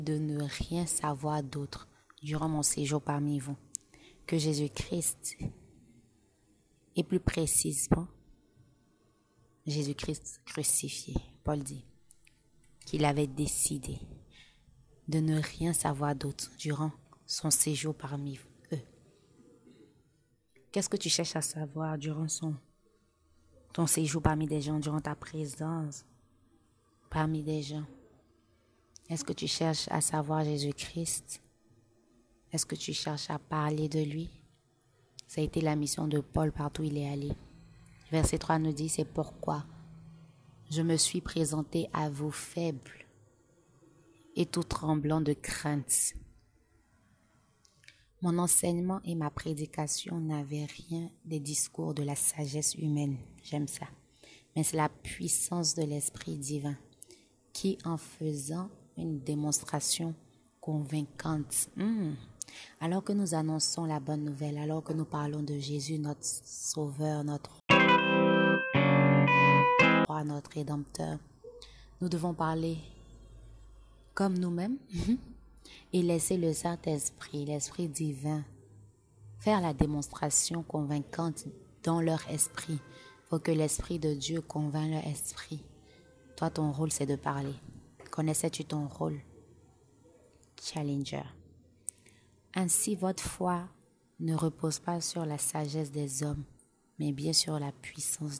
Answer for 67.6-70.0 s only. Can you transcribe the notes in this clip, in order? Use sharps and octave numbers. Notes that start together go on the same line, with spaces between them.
E3 G3 C4 C#5
C5
B4
C5
C#3 F#3 A#3 D4
B4
E3 G#3 C4 C5